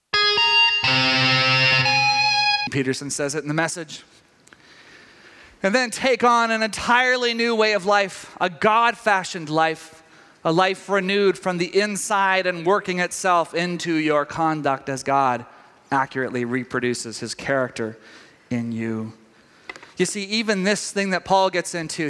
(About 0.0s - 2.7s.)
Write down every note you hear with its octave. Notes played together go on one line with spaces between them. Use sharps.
G#4
A#5
C3 C4
G#5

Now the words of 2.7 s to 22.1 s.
Peterson says it in the message. And then take on an entirely new way of life, a God fashioned life, a life renewed from the inside and working itself into your conduct as God accurately reproduces his character in you. You see, even this thing that Paul gets into